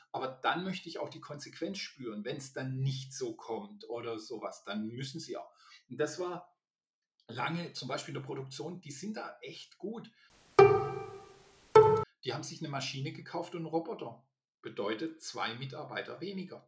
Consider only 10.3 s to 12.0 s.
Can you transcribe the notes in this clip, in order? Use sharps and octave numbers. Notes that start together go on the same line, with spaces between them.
G4
A4